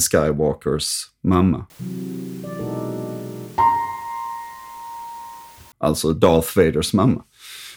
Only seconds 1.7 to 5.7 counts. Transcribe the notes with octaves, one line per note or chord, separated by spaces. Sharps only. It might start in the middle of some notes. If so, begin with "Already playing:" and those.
C3 E3 F#3
E3 D5
B2 G#3 D#4 F#4 A4 A#4
A#5 C6